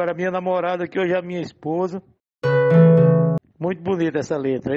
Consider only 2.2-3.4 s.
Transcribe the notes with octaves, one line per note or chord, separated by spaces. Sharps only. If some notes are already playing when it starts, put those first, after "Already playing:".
C#3 B4
E3 A3
C#3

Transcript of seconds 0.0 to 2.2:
Era minha namorada, que hoje é minha esposa.